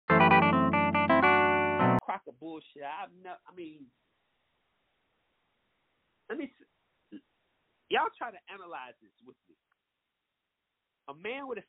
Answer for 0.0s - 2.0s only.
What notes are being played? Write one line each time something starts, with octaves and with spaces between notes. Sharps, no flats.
F#2 E3 A3 A4 C5
G4 B4
G4 B4
D4
C4
D4
D4
C4 E4
D4 F#4
B2 F#3 A3 C4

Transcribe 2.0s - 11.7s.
crock of bullshit I've never, I mean, let me Y'all try to analyze this with me. A man with a